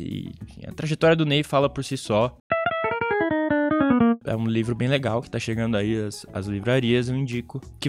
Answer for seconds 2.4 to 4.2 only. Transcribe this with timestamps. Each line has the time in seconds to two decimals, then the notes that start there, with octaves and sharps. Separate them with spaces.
2.52 E5
2.66 F5
2.71 E5
2.84 A4
2.91 A#4
3.01 A#4
3.11 G#4
3.21 E4
3.31 D#4
3.50 D4
3.71 D#4
3.81 C#4
3.90 B3
4.00 A#3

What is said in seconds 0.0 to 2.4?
e enfim, a trajetória do Ney fala por si só.